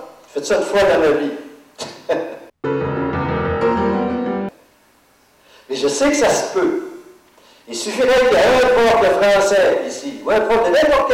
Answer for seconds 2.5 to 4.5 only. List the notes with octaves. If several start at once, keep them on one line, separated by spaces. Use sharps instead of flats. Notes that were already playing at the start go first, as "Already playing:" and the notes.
C#3 A4 B4
E1
C#3
E2
E1
E1
A#2 A#4 C5
G3
B3
B3
G3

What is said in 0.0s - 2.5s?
J'ai fait ça une fois dans ma vie.